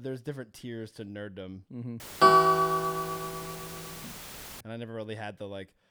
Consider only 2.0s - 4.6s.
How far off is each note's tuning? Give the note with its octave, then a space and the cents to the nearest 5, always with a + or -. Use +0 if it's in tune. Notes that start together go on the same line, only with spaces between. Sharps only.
E3 -10 F#4 +45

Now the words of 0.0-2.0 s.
There's different tiers to nerddom, Mm-hmm.